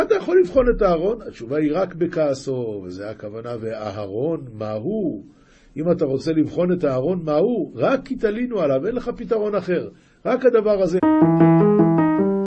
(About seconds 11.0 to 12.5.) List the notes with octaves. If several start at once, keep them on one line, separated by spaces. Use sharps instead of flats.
D#4
E3
E3
G#3
E3
D#4
G3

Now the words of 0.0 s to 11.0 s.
אתה יכול לבחון את אהרון? התשובה היא רק בכעסו, וזה הכוונה, ואהרון, מה הוא? אם אתה רוצה לבחון את אהרון, מה הוא? רק כי תלינו עליו, אין לך פתרון אחר. רק הדבר הזה